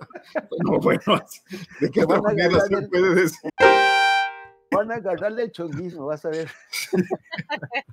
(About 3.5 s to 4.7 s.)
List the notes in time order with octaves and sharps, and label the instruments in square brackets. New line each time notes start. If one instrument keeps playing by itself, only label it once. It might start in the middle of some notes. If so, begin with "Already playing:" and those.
[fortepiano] G4 A#4 C5 [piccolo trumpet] G5